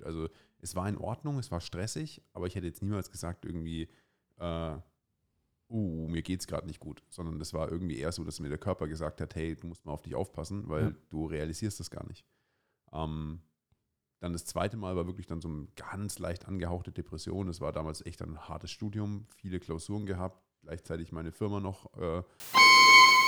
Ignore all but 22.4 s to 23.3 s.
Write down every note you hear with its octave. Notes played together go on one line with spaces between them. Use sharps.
C6 C#7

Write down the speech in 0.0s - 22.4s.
Also es war in Ordnung, es war stressig, aber ich hätte jetzt niemals gesagt, irgendwie, äh, uh, mir geht es gerade nicht gut, sondern das war irgendwie eher so, dass mir der Körper gesagt hat, hey, du musst mal auf dich aufpassen, weil ja. du realisierst das gar nicht. Ähm, dann das zweite Mal war wirklich dann so eine ganz leicht angehauchte Depression. Es war damals echt ein hartes Studium, viele Klausuren gehabt, gleichzeitig meine Firma noch äh,